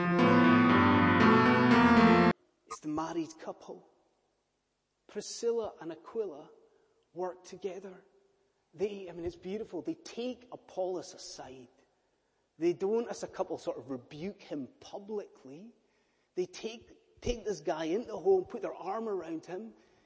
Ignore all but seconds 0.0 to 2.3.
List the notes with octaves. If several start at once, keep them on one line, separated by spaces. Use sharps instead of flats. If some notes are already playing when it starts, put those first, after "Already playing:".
Already playing: F3
A2 B3
A2
G2
F3
B2 A3
B2 B3
F2 A#3
F3 A3